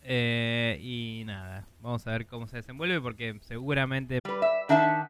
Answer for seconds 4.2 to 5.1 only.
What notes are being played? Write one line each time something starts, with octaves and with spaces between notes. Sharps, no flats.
G3 B4
E5
D#3 D4 E5 F#5 A5